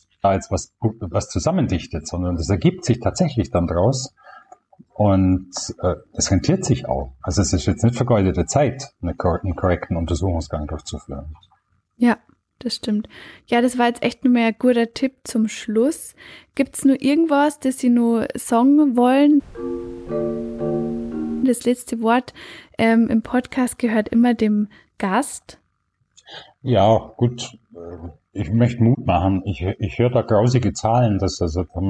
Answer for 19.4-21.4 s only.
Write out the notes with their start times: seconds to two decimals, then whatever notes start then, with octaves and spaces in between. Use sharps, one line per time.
19.55 C4 F4 A#4
20.07 D#3 A#3 F4 A4 D5
20.59 D#3 A#3 F4 A4 D5
21.11 A#3 D#4 G4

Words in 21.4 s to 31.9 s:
Das letzte Wort ähm, im Podcast gehört immer dem Gast. Ja, gut. Ich möchte Mut machen. Ich, ich höre da grausige Zahlen, dass also,